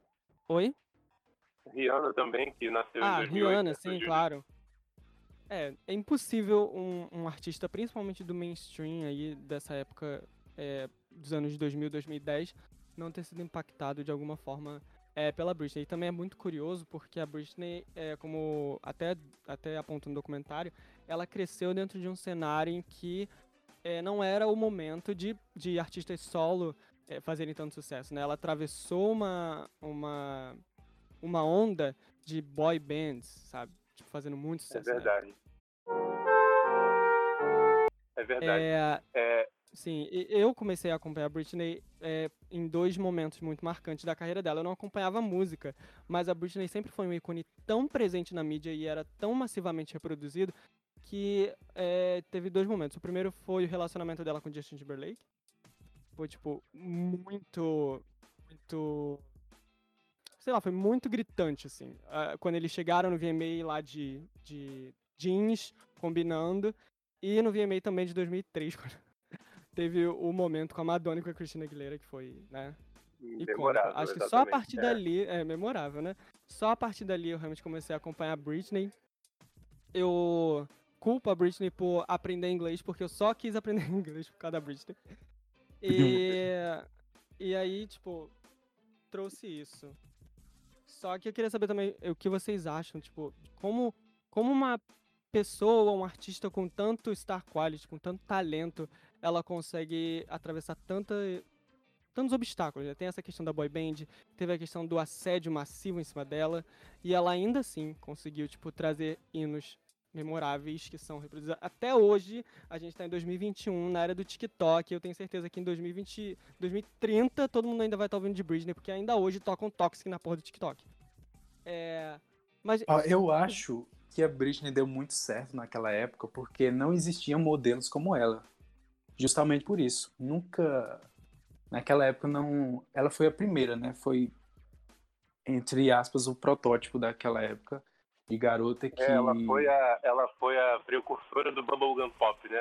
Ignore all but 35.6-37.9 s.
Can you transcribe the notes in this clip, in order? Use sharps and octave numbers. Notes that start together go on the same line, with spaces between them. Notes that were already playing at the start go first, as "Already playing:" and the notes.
A1 A2 F#3 G4 A#4
A4 C5
F#2 F#3 A#3 G4 A#4
G2 D3 A3 F#4 A4